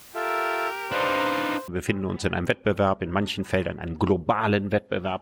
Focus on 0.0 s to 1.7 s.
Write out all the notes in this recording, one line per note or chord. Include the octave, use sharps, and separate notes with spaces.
F4 G4 A4 A#4 E5
D4 D#4 B4 C5 F5